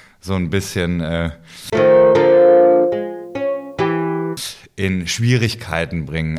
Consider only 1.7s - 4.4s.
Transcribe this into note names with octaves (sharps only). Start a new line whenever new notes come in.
D#3 F3 A3
D3 F3 A#3
G#3
C#4
E3 G4